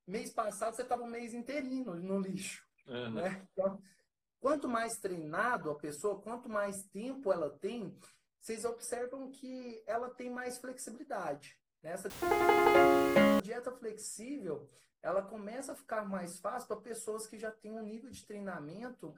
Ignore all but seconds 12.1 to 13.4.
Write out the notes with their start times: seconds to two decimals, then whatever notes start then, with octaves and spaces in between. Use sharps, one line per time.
12.22 F4
12.31 G#4
12.40 F4
12.49 G#4
12.57 F4
12.66 G#4
12.75 C#4 F4
13.16 G#3 C#4